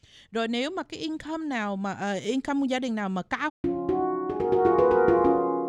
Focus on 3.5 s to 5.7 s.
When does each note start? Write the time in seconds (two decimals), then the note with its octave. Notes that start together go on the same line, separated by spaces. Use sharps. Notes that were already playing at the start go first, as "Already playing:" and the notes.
3.64 C#4 F4
3.89 D#4 F#4
4.30 G#4
4.40 F#4 A#4
4.52 F#4 A#4
4.65 F4 G#4
4.78 G#4 B4
4.91 F#4 A#4
5.08 F4 G#4
5.25 C#4 F4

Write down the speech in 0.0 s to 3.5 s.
Rồi nếu mà cái income nào mà uh, income của gia đình nào mà cao